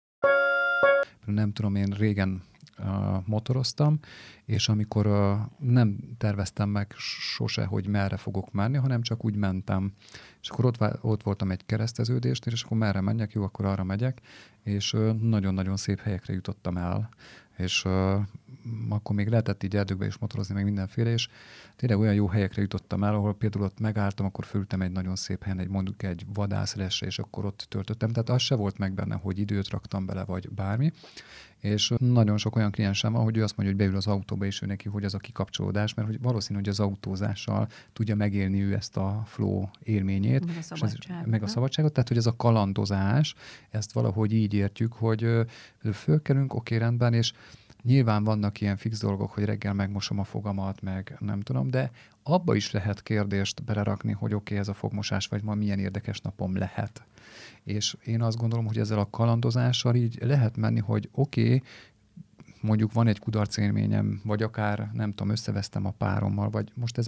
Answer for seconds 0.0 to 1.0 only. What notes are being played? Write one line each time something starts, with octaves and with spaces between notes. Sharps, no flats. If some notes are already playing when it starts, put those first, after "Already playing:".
C#5 F5
C#5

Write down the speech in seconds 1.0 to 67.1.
nem tudom, én régen motoroztam, és amikor nem terveztem meg sose, hogy merre fogok menni, hanem csak úgy mentem. És akkor ott, ott voltam egy kereszteződésnél, és akkor merre menjek, jó, akkor arra megyek, és nagyon-nagyon szép helyekre jutottam el és uh, akkor még lehetett így erdőkbe is motorozni, meg mindenféle, és tényleg olyan jó helyekre jutottam el, ahol például ott megálltam, akkor fölültem egy nagyon szép helyen, egy mondjuk egy vadászresre, és akkor ott töltöttem. Tehát az se volt meg benne, hogy időt raktam bele, vagy bármi. És nagyon sok olyan kliensem van, hogy ő azt mondja, hogy beül az autóba, és ő neki, hogy az a kikapcsolódás, mert hogy valószínű, hogy az autózással tudja megélni ő ezt a flow élményét. Meg a szabadságot. meg a szabadságot, tehát hogy ez a kalandozás, ezt valahogy így értjük, hogy fölkelünk, oké, rendben, és Nyilván vannak ilyen fix dolgok, hogy reggel megmosom a fogamat, meg nem tudom, de abba is lehet kérdést belerakni, hogy oké, okay, ez a fogmosás, vagy ma milyen érdekes napom lehet. És én azt gondolom, hogy ezzel a kalandozással így lehet menni, hogy oké, okay, mondjuk van egy kudarc élményem, vagy akár nem tudom, összevesztem a párommal, vagy most ez